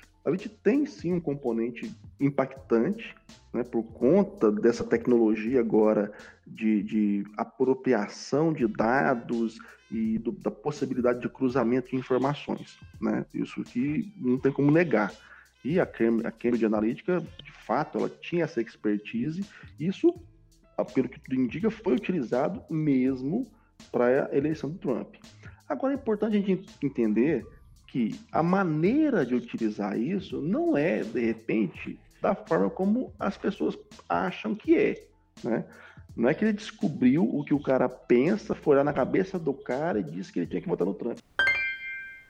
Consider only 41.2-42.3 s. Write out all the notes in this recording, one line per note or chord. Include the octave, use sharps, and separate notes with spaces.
G6
C7
D7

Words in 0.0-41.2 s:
A gente tem sim um componente impactante, né, por conta dessa tecnologia agora de, de apropriação de dados e do- da possibilidade de cruzamento de informações. Né? Isso que não tem como negar. E a Cam- a Cambridge Analytica, de fato, ela tinha essa expertise. Isso, ah, pelo que tudo indica, foi utilizado mesmo para a eleição do Trump. Agora é importante a gente entender que a maneira de utilizar isso não é, de repente, da forma como as pessoas acham que é. Né? Não é que ele descobriu o que o cara pensa, foi lá na cabeça do cara e disse que ele tinha que votar no Trump.